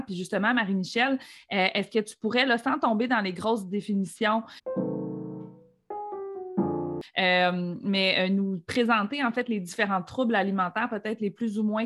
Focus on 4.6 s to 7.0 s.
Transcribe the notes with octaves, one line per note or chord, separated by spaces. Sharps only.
C5
C3 D#3 F#3 A3 C4 B4
G#4
G4
F#4
F2 D3 F3 G#4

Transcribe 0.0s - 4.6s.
Puis justement, Marie-Michel, euh, est-ce que tu pourrais, là, sans tomber dans les grosses définitions,